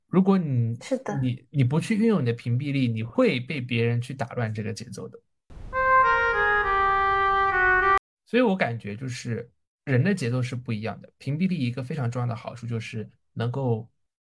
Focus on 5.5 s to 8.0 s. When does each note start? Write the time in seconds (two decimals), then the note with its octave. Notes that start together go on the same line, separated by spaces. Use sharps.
5.74 C5
6.04 A#4
6.34 G#4
6.63 G4
7.52 F#4
7.82 G4